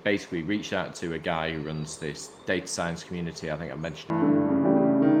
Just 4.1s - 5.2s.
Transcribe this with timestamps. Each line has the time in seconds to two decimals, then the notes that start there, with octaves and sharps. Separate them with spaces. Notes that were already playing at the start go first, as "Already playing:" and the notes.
Already playing: G2 E3 A3 D4
4.22 G2 D3
4.49 C#3
4.63 E3 A3 D4 G4
4.76 C#3
5.02 D#3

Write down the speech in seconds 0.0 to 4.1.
basically reached out to a guy who runs this data science community. I think I mentioned